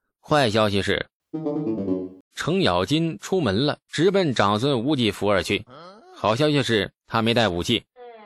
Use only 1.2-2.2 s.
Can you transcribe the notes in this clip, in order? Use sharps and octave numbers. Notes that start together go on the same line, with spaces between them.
D#3
D3
D#3
A2
G2
F#2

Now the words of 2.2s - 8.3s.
程咬金出门了，直奔长孙无忌府而去。好消息是他没带武器。